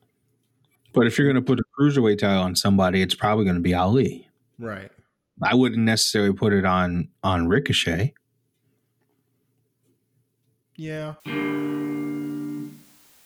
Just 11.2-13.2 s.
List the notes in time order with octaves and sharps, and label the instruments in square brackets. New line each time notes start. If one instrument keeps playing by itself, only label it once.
[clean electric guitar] D3 G3 A#3